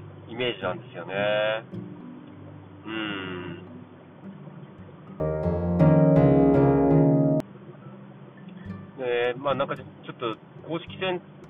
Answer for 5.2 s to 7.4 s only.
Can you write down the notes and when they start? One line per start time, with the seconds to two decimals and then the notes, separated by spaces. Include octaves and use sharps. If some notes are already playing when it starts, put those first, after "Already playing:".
Already playing: D#2 D#3 A#3
5.43 F2
5.79 D#3 A#3 C#4
6.16 C#2
6.54 C#3 A#3 F4
6.90 D#3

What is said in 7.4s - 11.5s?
で、まあなんかちょっと公式戦